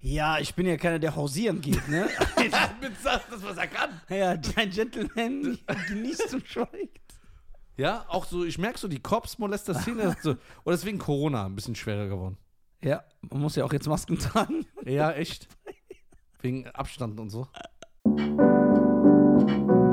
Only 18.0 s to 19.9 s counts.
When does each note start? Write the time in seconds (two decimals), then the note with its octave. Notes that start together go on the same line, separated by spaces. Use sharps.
18.06 D2
18.38 D3 G3 B3 D4
18.71 D2
19.04 D3 G3 B3 D4
19.35 C#2
19.68 B2 F#3 B3 F#4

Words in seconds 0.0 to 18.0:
Ja, ich bin ja keiner, der hausieren geht, ne? Mit das, was er kann. ja, ein Gentleman genießt und schweigt. Ja, auch so, ich merke so, die Korpsmolester-Szene ist so, oder deswegen Corona ein bisschen schwerer geworden. Ja, man muss ja auch jetzt Masken tragen. Ja, echt. Wegen Abstand und so.